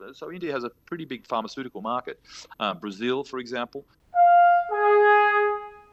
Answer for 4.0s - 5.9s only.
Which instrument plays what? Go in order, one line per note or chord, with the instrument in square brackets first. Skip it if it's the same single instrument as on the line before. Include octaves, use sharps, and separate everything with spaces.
[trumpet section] F5
G#4